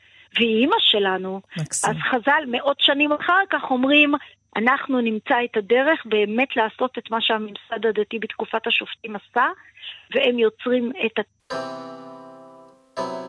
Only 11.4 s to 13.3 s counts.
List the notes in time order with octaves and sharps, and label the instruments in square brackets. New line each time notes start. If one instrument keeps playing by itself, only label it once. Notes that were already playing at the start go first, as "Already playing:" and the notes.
[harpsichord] C3 E3 B3 C4
C3 F#3 B3 E4